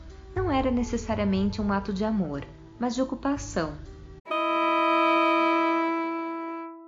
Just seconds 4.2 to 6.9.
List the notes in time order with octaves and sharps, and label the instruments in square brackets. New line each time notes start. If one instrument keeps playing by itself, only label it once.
[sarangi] E4 [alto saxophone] D#5